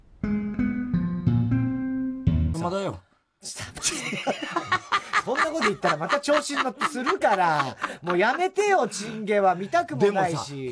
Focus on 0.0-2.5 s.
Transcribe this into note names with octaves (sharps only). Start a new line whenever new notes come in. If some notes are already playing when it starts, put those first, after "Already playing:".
G#3
B3
F3
A#2
C4
D#2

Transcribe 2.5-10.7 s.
様々だよ。そんなこと言ったらまた調子に乗ってするから、もうやめてよ、チンゲは見たくもないし。